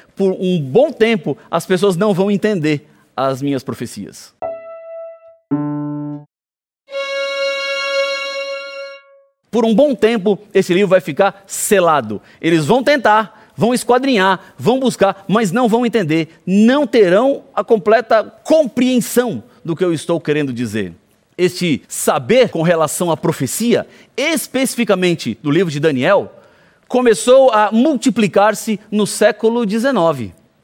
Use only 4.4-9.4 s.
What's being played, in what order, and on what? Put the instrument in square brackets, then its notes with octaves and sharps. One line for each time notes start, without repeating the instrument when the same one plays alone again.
[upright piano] E5
D3
[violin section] C#5 F6